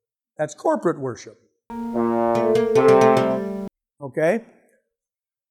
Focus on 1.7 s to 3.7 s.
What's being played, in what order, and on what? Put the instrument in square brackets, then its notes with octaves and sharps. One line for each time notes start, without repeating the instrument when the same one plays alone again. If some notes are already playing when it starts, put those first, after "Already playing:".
Already playing: [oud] A#3
[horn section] A#2
[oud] A3
A#3
[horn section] C3 [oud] A3
[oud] G3
A3
G3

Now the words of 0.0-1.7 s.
That's corporate worship.